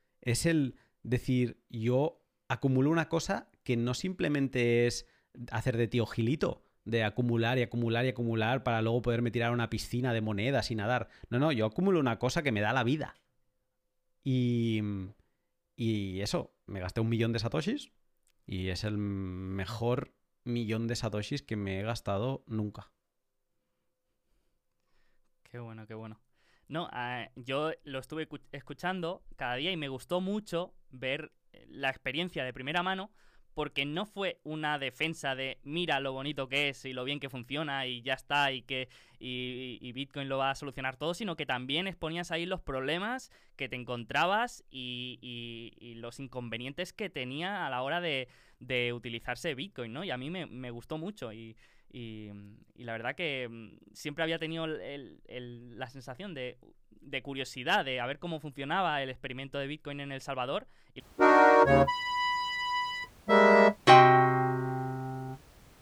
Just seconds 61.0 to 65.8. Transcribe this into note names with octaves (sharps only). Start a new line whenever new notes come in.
D4 D#4 F#4 A#4
D#2 C#3 C#5
B5
G3 G#3 A#3 E5
C3 F#4 D#5 G5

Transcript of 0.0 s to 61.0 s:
Es el decir, yo acumulo una cosa que no simplemente es hacer de tío gilito, de acumular y acumular y acumular para luego poderme tirar a una piscina de monedas y nadar. No, no, yo acumulo una cosa que me da la vida. Y, y eso, me gasté un millón de satoshis y es el mejor millón de satoshis que me he gastado nunca. Qué bueno, qué bueno. No, ah, yo lo estuve escuchando cada día y me gustó mucho ver eh, la experiencia de primera mano porque no fue una defensa de mira lo bonito que es y lo bien que funciona y ya está y que y, Bitcoin lo va a solucionar todo, sino que también exponías ahí los problemas que te encontrabas y, los inconvenientes que tenía a la hora de, utilizarse Bitcoin, ¿no? Y a mí me, gustó mucho y, la verdad que mm, siempre había tenido la sensación de de curiosidad de a ver cómo funcionaba el experimento de Bitcoin en El Salvador y